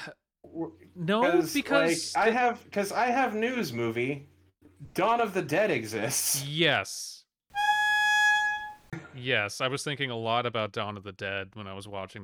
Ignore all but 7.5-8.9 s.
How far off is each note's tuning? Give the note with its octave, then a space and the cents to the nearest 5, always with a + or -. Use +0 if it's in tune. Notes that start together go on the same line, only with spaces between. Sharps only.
G#5 +20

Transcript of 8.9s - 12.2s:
yes, I was thinking a lot about Dawn of the Dead when I was watching